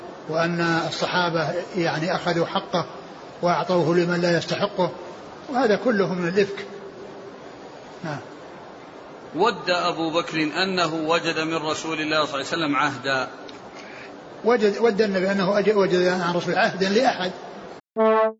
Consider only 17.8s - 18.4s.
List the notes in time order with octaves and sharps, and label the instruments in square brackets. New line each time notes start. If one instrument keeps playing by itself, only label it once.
[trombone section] A3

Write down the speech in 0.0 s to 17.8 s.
وأن الصحابة يعني أخذوا حقه وأعطوه لمن لا يستحقه وهذا كله من الإفك. نعم. ود أبو بكر أنه وجد من رسول الله صلى الله عليه وسلم عهدا. وجد ود النبي أنه وجد عن رسول عهدا لأحد